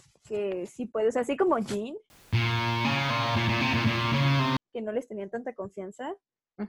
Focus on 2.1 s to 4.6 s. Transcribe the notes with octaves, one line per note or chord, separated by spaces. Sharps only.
A#2
C#3
A#2
A#2
A#2
C3
A#2
A#2
C#3
C3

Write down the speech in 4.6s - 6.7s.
que no les tenían tanta confianza,